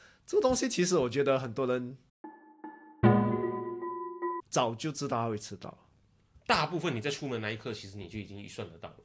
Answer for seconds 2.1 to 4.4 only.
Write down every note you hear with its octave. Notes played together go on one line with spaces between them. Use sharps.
D#4
D#4
A#2 G#3 B3 F4
F#4
F4
F4
F4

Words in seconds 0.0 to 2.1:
这个东西其实我觉得很多人。